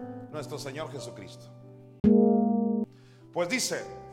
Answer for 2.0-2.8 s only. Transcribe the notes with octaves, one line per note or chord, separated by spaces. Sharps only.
G#3 A#3